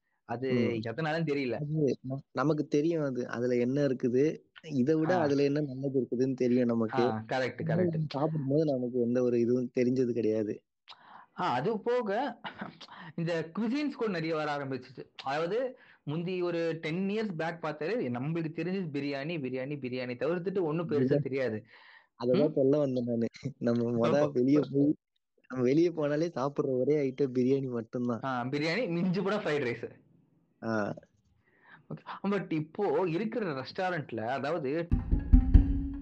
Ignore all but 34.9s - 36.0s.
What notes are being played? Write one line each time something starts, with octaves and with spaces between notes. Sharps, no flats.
C4
C#4
C4
C#4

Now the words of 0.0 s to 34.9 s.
அது. எதனாலும் தெரியல. நமக்கு தெரியும் அது. அதுல என்ன இருக்குது? இதை விட. அதுல என்ன நல்லது இருக்குதுன்னு தெரியும் நமக்கு. கரெக்ட் கரெக்ட் சாப்பிடும்போது நமக்கு எந்த ஒரு இதுவும் தெரிஞ்சது கிடையாது. அது போக இந்த குவிசின்ஸ் கூட நிறைய வர ஆரம்பிச்சிச்சு. அதாவது முந்தி ஒரு டென் இயர்ஸ் பேக் பார்த்தாலே நம்மளுக்கு தெரிஞ்சது பிரியாணி பிரியாணி பிரியாணி தவிர்த்துட்டு ஒன்றும் பெருசா தெரியாது. அததான் சொல்ல வந்தேன் நானு. நம்ம முத ஆமா. வெளிய போய் நம்ம வெளிய போனாலே சாப்பிடுற ஒரே ஐட்டம் பிரியாணி மட்டும்தான். பிரியாணி மிஞ்சி கூட ஃப்ரைட் ரைஸ் பட் இப்போ இருக்கிற ரெஸ்டாரண்ட்ல அதாவது